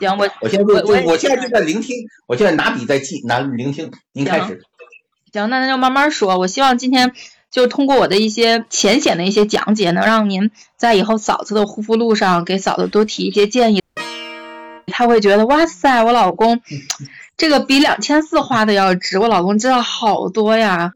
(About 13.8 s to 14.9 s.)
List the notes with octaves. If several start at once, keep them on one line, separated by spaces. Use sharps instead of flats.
A#3 E4 D#5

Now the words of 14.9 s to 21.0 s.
她会觉得哇塞，我老公这个比两千四花的要值，我老公知道好多呀。